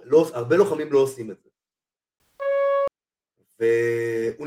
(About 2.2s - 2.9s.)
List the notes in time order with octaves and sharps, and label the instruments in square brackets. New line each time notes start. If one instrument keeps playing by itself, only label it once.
[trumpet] C#5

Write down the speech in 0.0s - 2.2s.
לא, הרבה לוחמים לא עושים את זה.